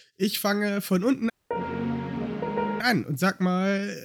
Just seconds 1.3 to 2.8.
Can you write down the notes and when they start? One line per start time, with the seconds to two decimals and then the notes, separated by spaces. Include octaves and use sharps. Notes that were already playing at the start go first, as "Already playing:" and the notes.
1.51 F2 C#3 F#3 A#3 A#4
2.12 D#2 D#3 G#3
2.42 A#4
2.57 A#4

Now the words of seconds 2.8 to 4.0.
an und sag mal